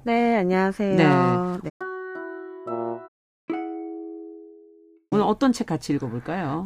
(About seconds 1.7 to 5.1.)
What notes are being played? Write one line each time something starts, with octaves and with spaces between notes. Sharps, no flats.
F#4
E4
A#2 E5
E4 G#4 F#5